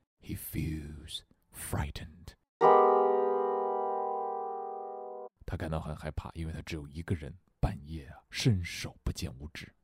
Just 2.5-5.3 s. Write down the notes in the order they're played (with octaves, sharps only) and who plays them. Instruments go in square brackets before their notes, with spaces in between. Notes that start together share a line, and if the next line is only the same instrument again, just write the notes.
[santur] G#3 B3 G4 A#4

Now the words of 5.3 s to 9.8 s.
他感到很害怕，因为他只有一个人。半夜啊，伸手不见五指。